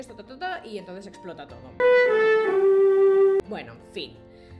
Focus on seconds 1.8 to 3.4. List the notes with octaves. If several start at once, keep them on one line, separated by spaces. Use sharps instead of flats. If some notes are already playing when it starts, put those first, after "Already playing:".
Already playing: B4
A4
G4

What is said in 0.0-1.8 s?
esto, y entonces explota todo.